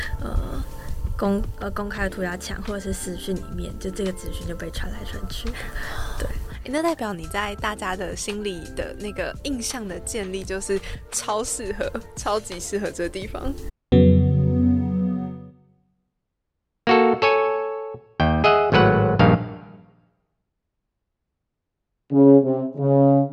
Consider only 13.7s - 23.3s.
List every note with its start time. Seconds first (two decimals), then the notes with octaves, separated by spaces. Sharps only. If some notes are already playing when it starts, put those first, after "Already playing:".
13.92 F2 C#3 F#3 B3
16.87 A#3 F#4 A4
17.22 A4 C#5 G#5
18.20 D#2 G5
18.44 G#4 D#5 E5 F#5
18.72 G#1 A2 F#3 B4 F#5
19.19 A#1 G2 D#3 F5
22.12 C#3
22.43 C3
22.78 C#3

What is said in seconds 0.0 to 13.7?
呃公呃公开的涂鸦墙或者是私讯里面，就这个资讯就被传来传去，对。那代表你在大家的心里的那个印象的建立，就是超适合、超级适合这个地方。